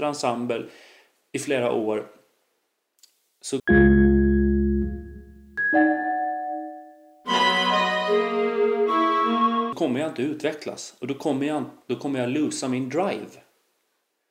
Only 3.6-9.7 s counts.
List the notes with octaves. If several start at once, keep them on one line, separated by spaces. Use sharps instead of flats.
C#2 G#3 F4 G#6
G#6
D#4 D5 F#5 A6
F#3 B3 B5 C6
D#5
A#3 G#4
E4 C#6
A#3